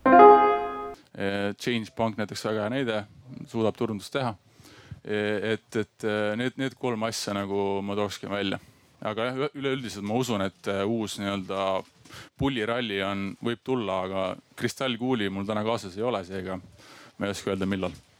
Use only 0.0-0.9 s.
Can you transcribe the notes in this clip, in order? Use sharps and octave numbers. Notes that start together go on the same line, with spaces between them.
C4
F4
G#4